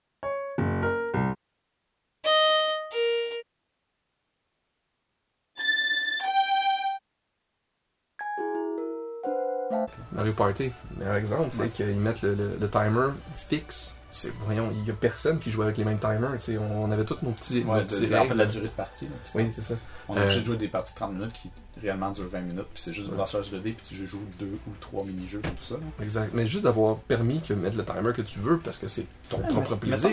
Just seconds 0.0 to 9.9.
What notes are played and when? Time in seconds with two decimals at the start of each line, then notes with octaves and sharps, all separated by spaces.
0.23 C#5
0.58 F#1
0.82 A#4
1.14 C2
2.24 D#5
2.92 A#4
5.60 A6
6.25 G5
8.19 G#5 G#6
8.38 E4 F#4 G#4
8.55 E4
8.78 A#4
9.23 D4 B4 C5 F#5
9.70 A3 C5 E5 F5 G5 A5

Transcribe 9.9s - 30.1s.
Là. Mario Party, meilleur exemple, c'est Ouais. qu'ils mettent le, le- le timer fixe. C'est voyons, il y a personne qui joue avec les mêmes timers. On, avait tous nos petits, nos Ouais, petits de- en fait, règles. la durée de partie. là, Oui, c'est ça. On est Euh, obligé de jouer des parties de 30 minutes qui réellement durent 20 minutes puis c'est juste du brassage de dés puis tu joues deux ou trois mini-jeux et tout ça. là. Exact. Mais juste d'avoir permis que mettre le timer que tu veux parce que c'est ton propre mais- plaisir.